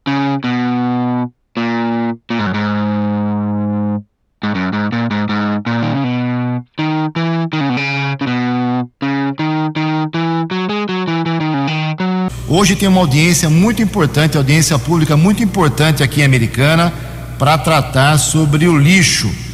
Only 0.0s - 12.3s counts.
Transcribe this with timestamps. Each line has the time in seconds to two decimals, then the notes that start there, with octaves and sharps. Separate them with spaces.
0.07 C#3
0.44 B2
1.57 A#2
2.30 A#2
2.39 G#2
2.46 F#2
2.54 G#2
4.43 G#2
4.55 F#2
4.73 G#2
4.92 A#2
5.11 G#2
5.29 G#2
5.66 A#2
5.82 D#3
5.93 C#3
6.04 B2
6.79 D#3
7.16 E3
7.53 D#3
7.61 C#3
7.69 B2
7.77 C#3
8.21 C#3
8.27 B2
9.02 C#3
9.39 D#3
9.76 D#3
10.14 E3
10.51 F#3
10.69 G#3
10.89 F#3
11.08 E3
11.26 E3
11.40 D#3
11.54 C#3
11.67 D#3
12.00 F#3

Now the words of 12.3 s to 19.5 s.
Hoje tem uma audiência muito importante, audiência pública muito importante aqui em Americana, para tratar sobre o lixo